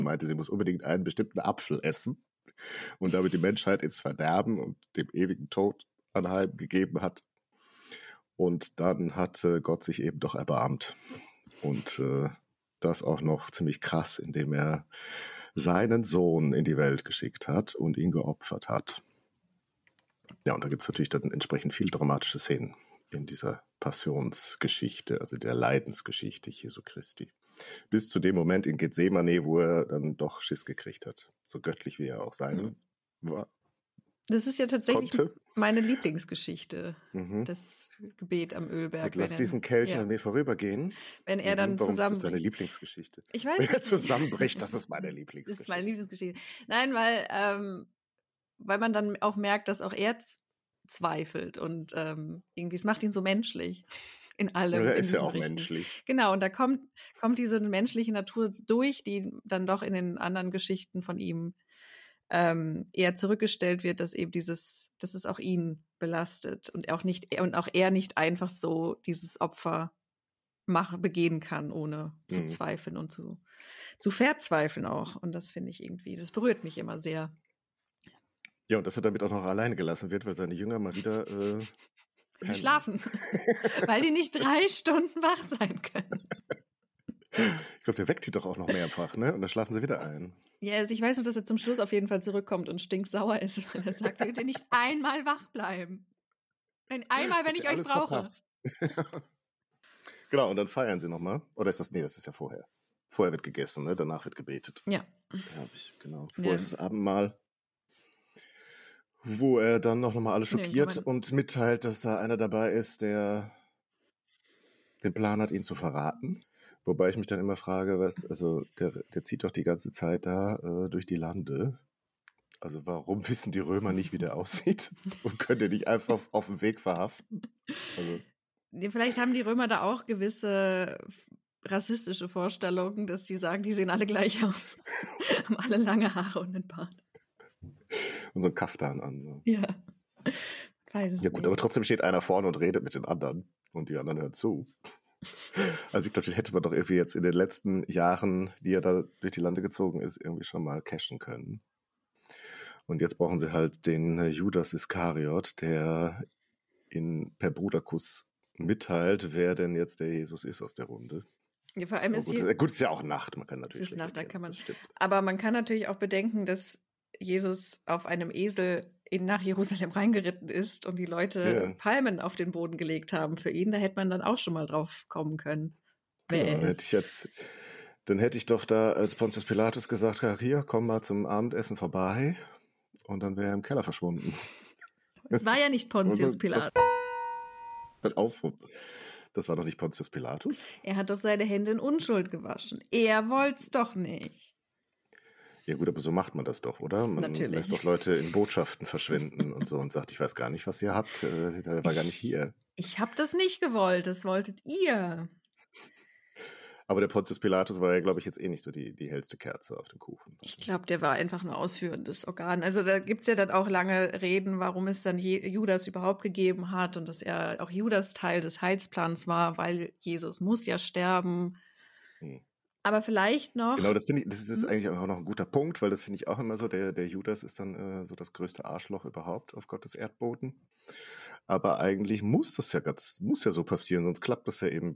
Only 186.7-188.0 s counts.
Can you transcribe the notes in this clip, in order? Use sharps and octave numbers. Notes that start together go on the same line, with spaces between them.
B4 A#5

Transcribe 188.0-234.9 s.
Das, auf, das war doch nicht Pontius Pilatus. Er hat doch seine Hände in Unschuld gewaschen. Er wollt's doch nicht. Ja gut, aber so macht man das doch, oder? Man Natürlich. lässt doch Leute in Botschaften verschwinden und so und sagt, ich weiß gar nicht, was ihr habt, äh, der war gar nicht hier. Ich habe das nicht gewollt, das wolltet ihr. Aber der Pontius Pilatus war ja, glaube ich, jetzt eh nicht so die, die hellste Kerze auf dem Kuchen. Ich glaube, der war einfach ein ausführendes Organ. Also da gibt's ja dann auch lange Reden, warum es dann Judas überhaupt gegeben hat und dass er auch Judas Teil des Heilsplans war, weil Jesus muss ja sterben. Hm. Aber vielleicht noch. Genau, das finde ich, das ist hm? eigentlich auch noch ein guter Punkt, weil das finde ich auch immer so. Der, der Judas ist dann äh, so das größte Arschloch überhaupt auf Gottes Erdboden. Aber eigentlich muss das ja ganz, muss ja so passieren, sonst klappt das ja eben,